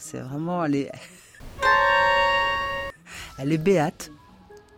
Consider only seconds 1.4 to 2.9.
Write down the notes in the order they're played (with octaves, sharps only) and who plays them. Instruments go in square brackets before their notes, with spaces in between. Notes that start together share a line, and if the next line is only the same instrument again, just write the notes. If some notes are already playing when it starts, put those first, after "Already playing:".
[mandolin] C5 A5 [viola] C#5 A#5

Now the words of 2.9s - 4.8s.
elle est béate.